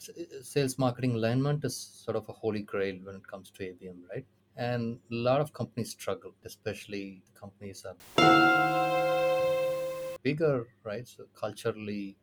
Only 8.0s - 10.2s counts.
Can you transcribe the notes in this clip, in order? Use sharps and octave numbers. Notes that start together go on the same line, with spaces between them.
D#3 E4 C5 F5 F#5 E6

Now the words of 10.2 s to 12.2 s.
bigger, right? So culturally,